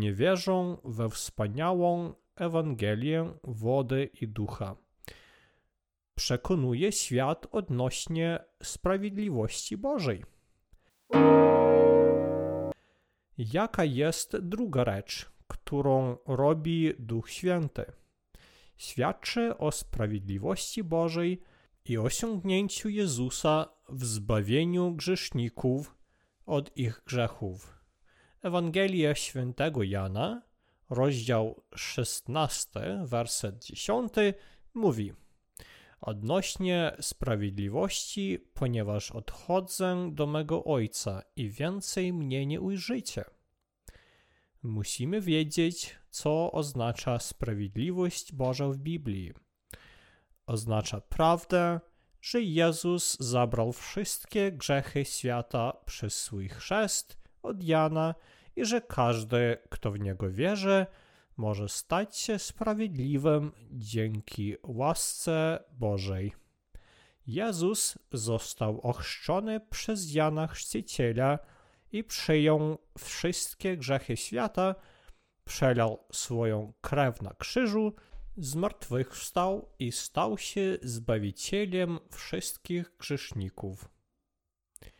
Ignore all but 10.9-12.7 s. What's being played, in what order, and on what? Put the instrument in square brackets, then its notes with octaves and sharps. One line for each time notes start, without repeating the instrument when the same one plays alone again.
[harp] F#2 D#3 C#4 [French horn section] B3 A#4